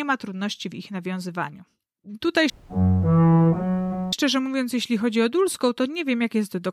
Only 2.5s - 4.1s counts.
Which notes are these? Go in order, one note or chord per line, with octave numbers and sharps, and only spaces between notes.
F#2
E3
F#3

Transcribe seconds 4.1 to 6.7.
szczerze mówiąc, jeśli chodzi o Dulską, to nie wiem, jak jest do